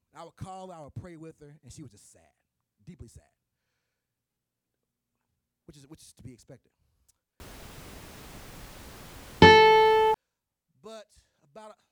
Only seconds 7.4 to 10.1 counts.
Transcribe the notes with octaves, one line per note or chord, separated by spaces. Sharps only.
A4